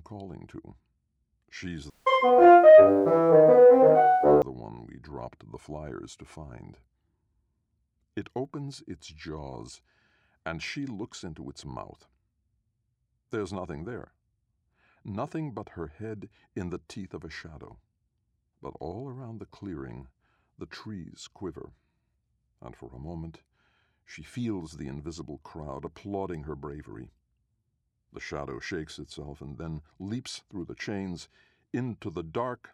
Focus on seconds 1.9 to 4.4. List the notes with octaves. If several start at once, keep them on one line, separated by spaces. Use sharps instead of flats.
C6
B3
F4
D#5
G2
E3
D#3
B3
C4
D#3
F#5
D2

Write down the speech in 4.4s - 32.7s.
the one we dropped the flyers to find. It opens its jaws, and she looks into its mouth. There's nothing there. Nothing but her head in the teeth of a shadow. But all around the clearing, the trees quiver and for a moment she feels the invisible crowd applauding her bravery. The shadow shakes itself and then leaps through the chains into the dark